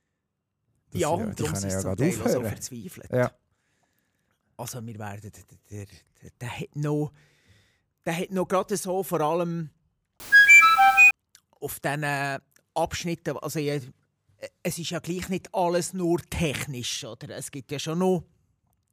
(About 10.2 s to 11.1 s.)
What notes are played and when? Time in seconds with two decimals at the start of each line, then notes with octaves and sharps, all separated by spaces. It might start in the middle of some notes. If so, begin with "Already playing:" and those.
10.33 G#6
10.48 D7
10.62 E6
10.78 G5
10.97 D#7